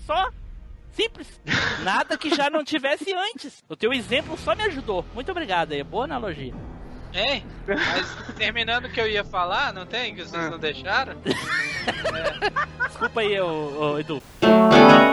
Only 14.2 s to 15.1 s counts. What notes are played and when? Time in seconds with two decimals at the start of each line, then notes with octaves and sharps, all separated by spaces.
14.42 F#3 A3
14.71 G3 B3 C#4 A4
14.89 C#5 D#5 F#5 A#5